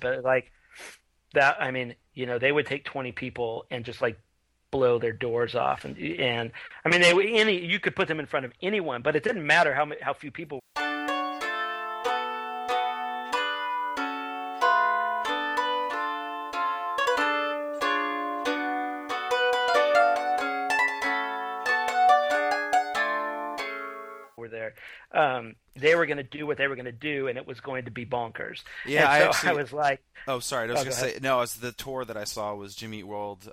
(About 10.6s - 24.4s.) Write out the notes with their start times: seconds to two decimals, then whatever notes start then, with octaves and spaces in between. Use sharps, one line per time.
10.76 D4 F#4 A4 A5
11.08 C#5
11.41 A3 F4 A4
12.04 B3 F#4 A4 B4
12.69 B3 F#4 A4
13.32 D4 G#4 B4
13.97 C#4 F#4 A4
14.61 A3 F4 G#4 B4
15.25 B3 D4 F4 A4
15.57 B4
15.90 D4 F4 A4
16.53 C#4 F4 A4
16.98 C#5
17.07 B4
17.17 D4 G#4 A4
17.81 D4 F4 G#4 C#5
18.45 B3 D4 F#4
19.09 B3 F#4 A4
19.31 B4
19.53 B4
19.68 F5
19.74 B3 D4 F#4 A4 D5
19.95 F5
20.16 F#5
20.38 C#4 G#4 F#5
20.70 A5
20.79 B5
20.88 A5
21.02 A3 C#4 F#4 A4 B5
21.66 B3 F#4 A4 A5
21.88 F#5
22.09 D5
22.30 D4 G#4 F#5
22.51 G#5
22.73 F#5
22.95 A3 D4 F4 G#5
23.58 A3 C#4 G#4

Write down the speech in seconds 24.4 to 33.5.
were there um, they were going to do what they were going to do and it was going to be bonkers Yeah, and I so actually- I was like Oh, sorry. I was Oh, going to say no. It was the tour that I saw was Jimmy Eat World